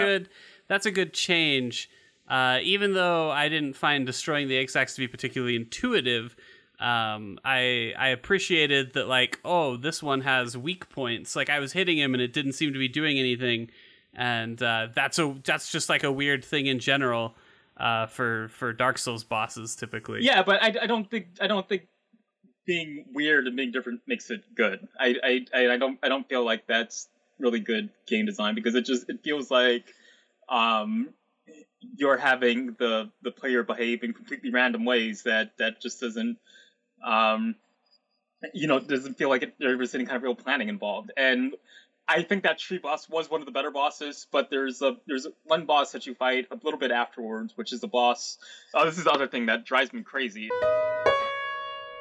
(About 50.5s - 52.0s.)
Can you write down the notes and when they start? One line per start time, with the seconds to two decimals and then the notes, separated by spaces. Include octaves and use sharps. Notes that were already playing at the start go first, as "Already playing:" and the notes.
Already playing: B4
50.62 D#5
51.06 C#5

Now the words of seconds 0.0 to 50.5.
good that's a good change. Uh, even though I didn't find destroying the sacs to be particularly intuitive, um, I I appreciated that like oh this one has weak points. Like I was hitting him and it didn't seem to be doing anything, and uh, that's a that's just like a weird thing in general uh, for for Dark Souls bosses typically. Yeah, but I, I don't think I don't think being weird and being different makes it good. I I I don't I don't feel like that's really good game design because it just it feels like um you're having the the player behave in completely random ways that that just doesn't um you know doesn't feel like it, there was any kind of real planning involved and I think that tree boss was one of the better bosses, but there's a there's one boss that you fight a little bit afterwards, which is the boss. Oh, this is the other thing that drives me crazy.